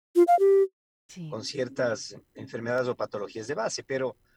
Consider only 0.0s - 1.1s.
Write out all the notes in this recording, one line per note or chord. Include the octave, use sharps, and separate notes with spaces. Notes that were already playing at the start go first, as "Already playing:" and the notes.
F4
F5
G4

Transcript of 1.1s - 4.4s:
con ciertas enfermedades o patologías de base, pero